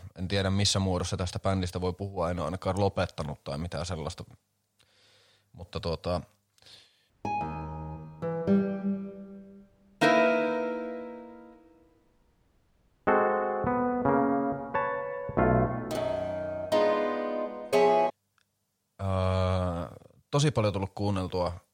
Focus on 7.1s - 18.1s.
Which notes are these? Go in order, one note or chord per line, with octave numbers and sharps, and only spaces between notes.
G#5
D#2
E3
G3
A#3 D#4 E4 A#4 B4
G#3 C4 F#4 A4
B3
C#3 A#3
B4 C#5 A5
B1 A3 F4
F#2 D#3
G#3 B3 D4 D#4 F4
F3 B3 E4 G#4 C#5 G#5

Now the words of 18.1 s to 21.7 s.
ää, tosi paljon tullut kuunneltua.